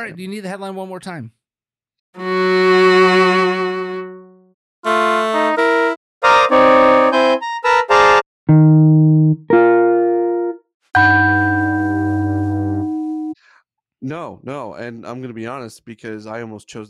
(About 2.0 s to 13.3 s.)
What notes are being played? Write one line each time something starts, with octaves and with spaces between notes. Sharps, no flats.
F#3 F#4
A3 F4
D#4
E4 A#4
A#4 C5 D5 F5 A#5 D#6
C4 D#4 C#5 D5
C4 E4 C5 G#5 G6
A#5
A#4 B4 A5 A#5 E6
G#4 C5 D5 F5 A5 A#5
D#3
F4 A#4
G2 D#4 F#5 B5 G6